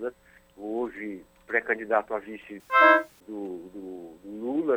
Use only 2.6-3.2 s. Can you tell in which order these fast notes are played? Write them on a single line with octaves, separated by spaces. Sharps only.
C5 E5 E4 D#4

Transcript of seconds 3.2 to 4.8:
do, do, do Lula